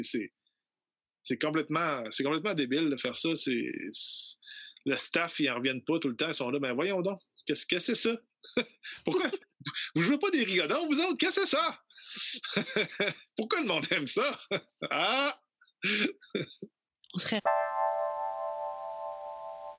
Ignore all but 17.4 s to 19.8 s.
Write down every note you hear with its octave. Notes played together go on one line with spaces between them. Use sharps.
D5 E5 G5 A5 C6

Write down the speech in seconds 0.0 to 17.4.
c'est, complètement, c'est complètement débile de faire ça. C'est, le staff, ils n'en reviennent pas tout le temps. Ils sont là, ben voyons donc, qu'est-ce que c'est ça? Pourquoi? Vous jouez pas des rigodons, vous autres? Qu'est-ce que c'est ça? Pourquoi le monde aime ça? ah! On serait